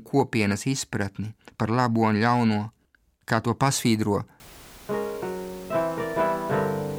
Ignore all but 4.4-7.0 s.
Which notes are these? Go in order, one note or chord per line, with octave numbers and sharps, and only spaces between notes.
G#3 C#4 A#4
F#3
E3 C4 E5
A#4 D5
E3 G3 B3 E4
G2 D3 C4 A#4